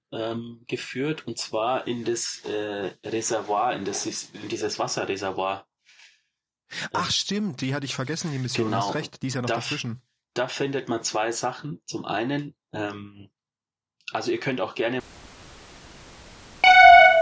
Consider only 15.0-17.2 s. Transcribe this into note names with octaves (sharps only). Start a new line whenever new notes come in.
F#5
F5
E5